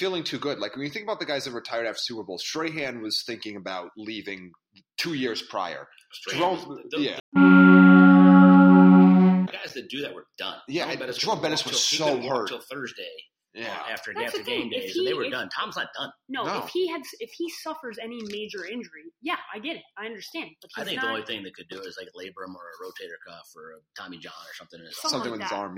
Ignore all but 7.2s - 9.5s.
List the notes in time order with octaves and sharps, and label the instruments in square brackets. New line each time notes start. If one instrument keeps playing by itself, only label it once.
[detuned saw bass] F#3 [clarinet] C#4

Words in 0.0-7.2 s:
feeling too good. Like when you think about the guys that retired after Super Bowl, Strahan was thinking about leaving two years prior. Jerome, the, yeah.